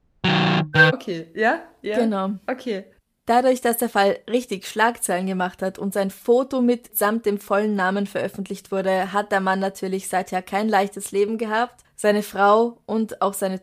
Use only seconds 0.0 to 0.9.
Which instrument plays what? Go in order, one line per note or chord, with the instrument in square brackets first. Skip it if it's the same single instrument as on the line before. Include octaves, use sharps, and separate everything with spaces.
[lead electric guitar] D#3 F#3
[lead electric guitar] D#3 [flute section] B4 G6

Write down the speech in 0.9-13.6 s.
Okay, ja? ja? Genau. Okay. Dadurch, dass der Fall richtig Schlagzeilen gemacht hat und sein Foto mit samt dem vollen Namen veröffentlicht wurde, hat der Mann natürlich seither kein leichtes Leben gehabt. Seine Frau und auch seine